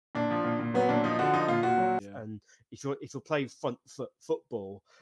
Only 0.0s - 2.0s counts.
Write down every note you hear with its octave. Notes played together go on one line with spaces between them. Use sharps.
A#2 D4
F3
A#2
A#2
F#3 B3
A#2 D4
F3 D#4
D3 F#4
F3 D#4
A#2 F4
A#2 F#4
F#3